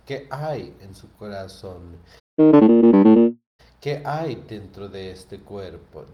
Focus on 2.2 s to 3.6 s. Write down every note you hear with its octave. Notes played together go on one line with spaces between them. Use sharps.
D#3
D3
A2
A#2
A#2
G2
A2
A#2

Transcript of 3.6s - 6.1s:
¿Qué hay dentro de este cuerpo?